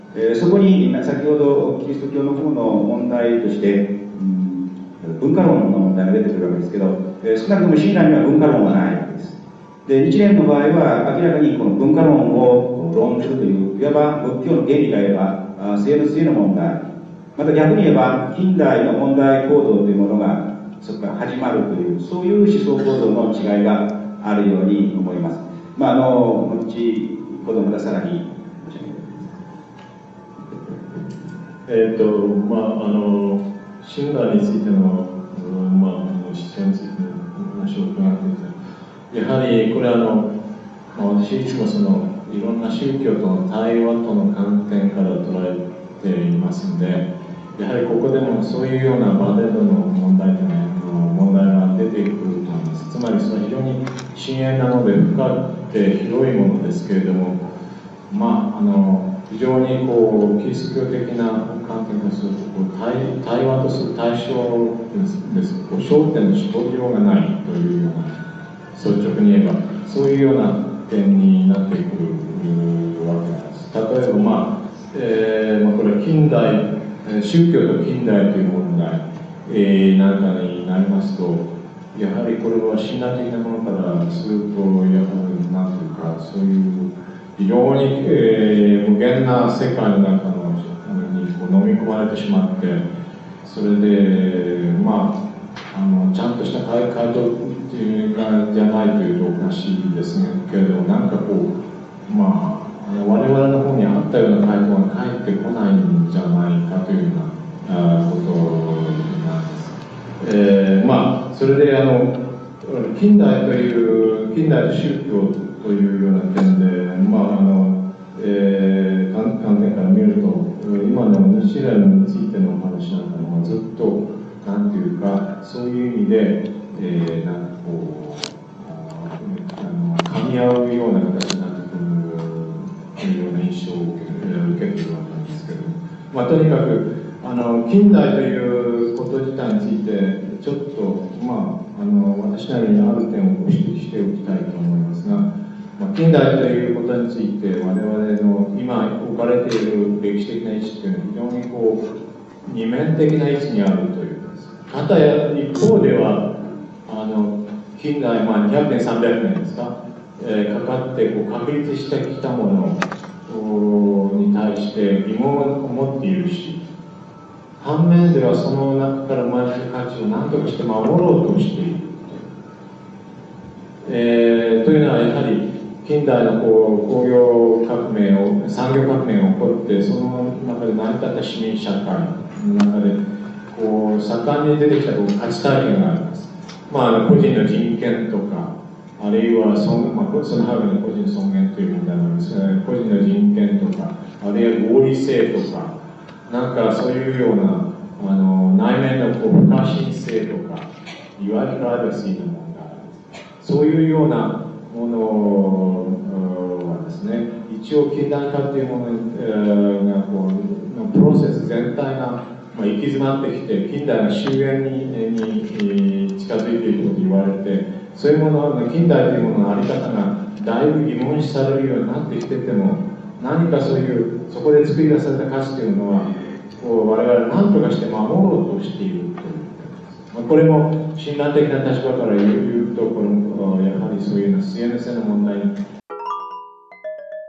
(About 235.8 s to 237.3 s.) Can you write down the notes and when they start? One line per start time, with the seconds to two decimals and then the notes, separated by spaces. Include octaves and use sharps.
235.90 F4 G#4 B4 G#5
235.99 A#5
236.06 B5
236.10 D6
236.20 B5
236.31 B5
236.72 F#5
236.84 D#5
236.98 D5
237.12 D#5